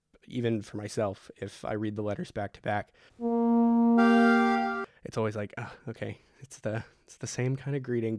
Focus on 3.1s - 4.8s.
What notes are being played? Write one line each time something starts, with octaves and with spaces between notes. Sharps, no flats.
A#3
G4 F5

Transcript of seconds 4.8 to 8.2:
it's always like, oh, okay, it's the it's the same kind of greeting.